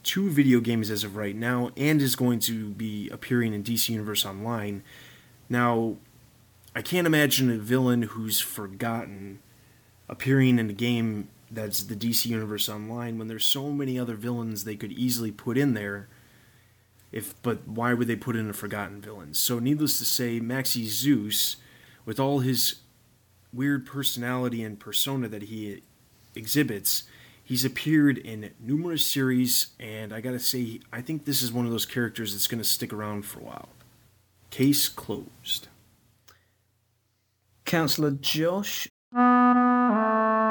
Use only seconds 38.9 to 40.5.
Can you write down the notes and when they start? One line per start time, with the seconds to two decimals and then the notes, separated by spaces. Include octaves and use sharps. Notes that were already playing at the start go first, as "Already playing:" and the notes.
39.15 B3
39.55 B3
39.90 G#3
39.95 A3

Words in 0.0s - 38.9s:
two video games as of right now, and is going to be appearing in DC Universe Online. Now, I can't imagine a villain who's forgotten appearing in a game that's the DC Universe Online when there's so many other villains they could easily put in there if but why would they put in a forgotten villain? So needless to say, Maxie Zeus, with all his weird personality and persona that he exhibits, he's appeared in numerous series, and I gotta say, I think this is one of those characters that's gonna stick around for a while. Case closed. Councillor Josh,